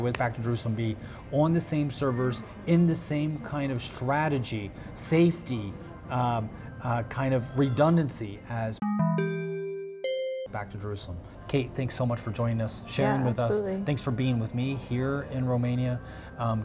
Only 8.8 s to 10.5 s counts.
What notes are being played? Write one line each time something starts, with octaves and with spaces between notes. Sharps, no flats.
G#3
E3
G4
C5